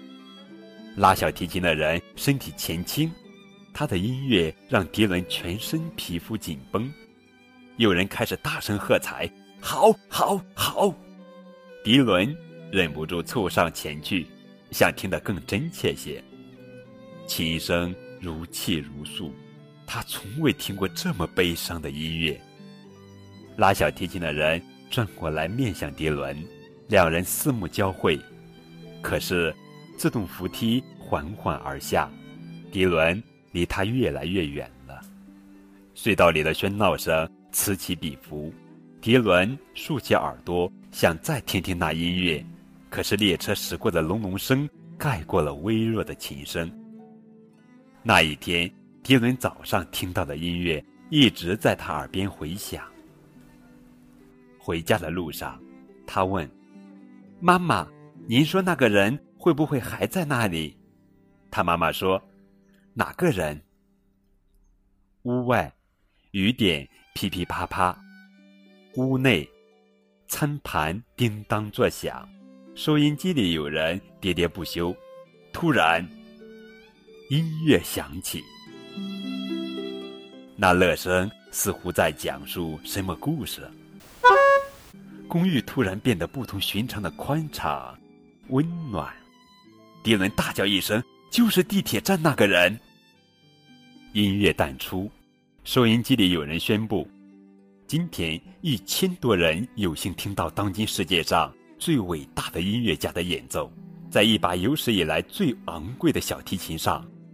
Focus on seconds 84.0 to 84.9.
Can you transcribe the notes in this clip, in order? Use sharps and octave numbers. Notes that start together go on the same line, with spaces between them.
B4
G4
C#5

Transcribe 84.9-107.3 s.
公寓突然变得不同寻常的宽敞、温暖。迪伦大叫一声：“就是地铁站那个人！”音乐淡出，收音机里有人宣布：“今天一千多人有幸听到当今世界上最伟大的音乐家的演奏，在一把有史以来最昂贵的小提琴上，